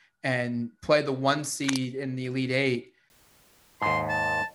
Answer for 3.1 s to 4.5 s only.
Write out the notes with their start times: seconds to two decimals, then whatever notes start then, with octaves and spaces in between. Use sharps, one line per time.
3.82 D#2 G#2 C6
4.09 A5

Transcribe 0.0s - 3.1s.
and play the one seed in the elite eight,